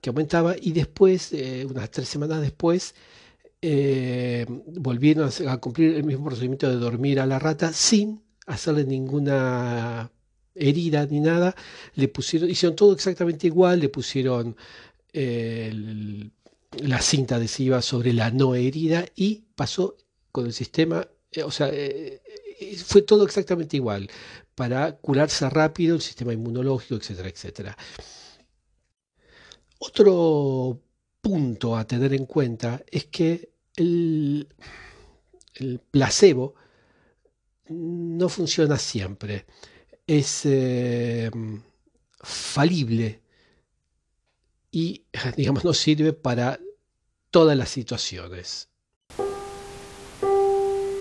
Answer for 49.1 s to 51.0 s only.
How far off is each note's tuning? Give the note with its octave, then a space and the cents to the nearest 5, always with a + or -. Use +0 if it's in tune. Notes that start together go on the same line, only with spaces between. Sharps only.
G4 +30
G4 +5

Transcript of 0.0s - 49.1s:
que aumentaba, y después, unas tres semanas después, eh, volvieron a, cumplir el mismo procedimiento de dormir a la rata sin hacerle ninguna herida ni nada. Le pusieron, hicieron todo exactamente igual, le pusieron eh, la cinta adhesiva sobre la no herida y pasó con el sistema, eh, o sea, fue todo exactamente igual para curarse rápido el sistema inmunológico, etcétera, etcétera. Otro punto a tener en cuenta es que el, placebo no funciona siempre. Es eh, falible y, digamos, no sirve para todas las situaciones.